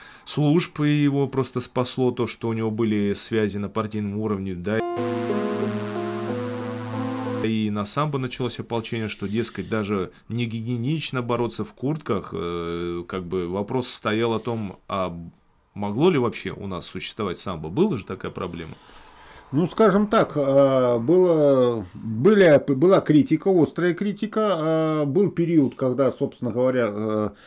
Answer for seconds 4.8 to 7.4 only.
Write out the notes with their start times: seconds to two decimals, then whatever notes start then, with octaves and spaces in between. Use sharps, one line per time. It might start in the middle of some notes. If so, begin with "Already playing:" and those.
Already playing: F4
4.96 A2 B3
5.29 G#3
5.62 G#3
5.95 F4
6.28 B3
6.60 B4
6.93 A2 C4
7.25 B4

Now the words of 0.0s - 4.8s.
служб, и его просто спасло то, что у него были связи на партийном уровне, да